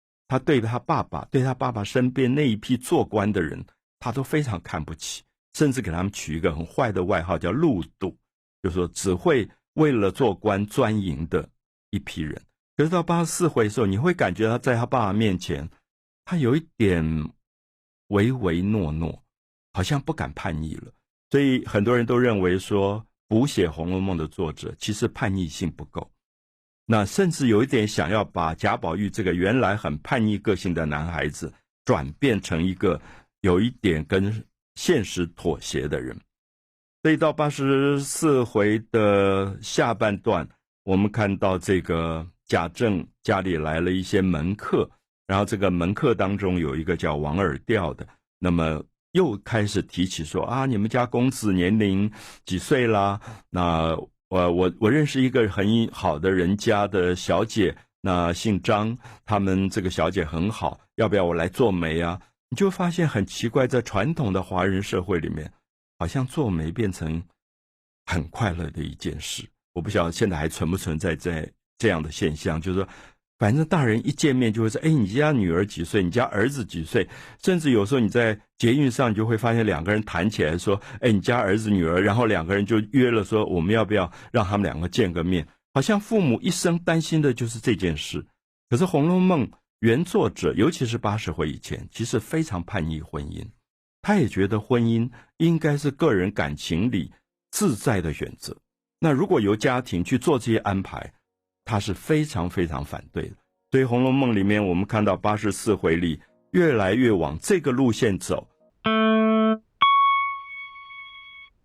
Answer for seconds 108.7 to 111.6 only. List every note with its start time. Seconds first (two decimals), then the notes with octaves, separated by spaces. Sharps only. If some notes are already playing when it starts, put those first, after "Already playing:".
108.86 A3
109.82 C#6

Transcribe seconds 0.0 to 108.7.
他对他爸爸、对他爸爸身边那一批做官的人，他都非常看不起。甚至给他们取一个很坏的外号，叫“路度”，就是说只会为了做官专营的一批人。可是到八十四回的时候，你会感觉他在他爸爸面前，他有一点唯唯诺诺，好像不敢叛逆了。所以很多人都认为说，补写《红楼梦》的作者其实叛逆性不够，那甚至有一点想要把贾宝玉这个原来很叛逆个性的男孩子，转变成一个有一点跟。现实妥协的人，所以到八十四回的下半段，我们看到这个贾政家里来了一些门客，然后这个门客当中有一个叫王尔调的，那么又开始提起说啊，你们家公子年龄几岁啦？那我我我认识一个很好的人家的小姐，那姓张，他们这个小姐很好，要不要我来做媒啊？你就发现很奇怪，在传统的华人社会里面，好像做媒变成很快乐的一件事。我不晓得现在还存不存在在这样的现象，就是说，反正大人一见面就会说：“哎，你家女儿几岁？你家儿子几岁？”甚至有时候你在捷运上，你就会发现两个人谈起来说：“哎，你家儿子女儿。”然后两个人就约了说：“我们要不要让他们两个见个面？”好像父母一生担心的就是这件事。可是《红楼梦》。原作者，尤其是八十回以前，其实非常叛逆婚姻。他也觉得婚姻应该是个人感情里自在的选择。那如果由家庭去做这些安排，他是非常非常反对的。所以《红楼梦》里面，我们看到八十四回里越来越往这个路线走，